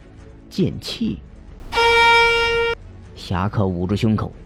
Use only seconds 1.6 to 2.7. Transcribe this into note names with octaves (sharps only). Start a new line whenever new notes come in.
A#4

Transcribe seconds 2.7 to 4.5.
侠客捂住胸口，